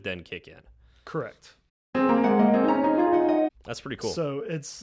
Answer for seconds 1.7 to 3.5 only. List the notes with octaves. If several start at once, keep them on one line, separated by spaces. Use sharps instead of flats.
C4 G#4
A#3 A#5
G#3 F#5
A#3 D#5
C4 G#4
D#4
C#4 A#5
D#4 G#4
F4 G#4
F4
D#4 F#5
D#5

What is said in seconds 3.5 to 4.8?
That's pretty cool. So it's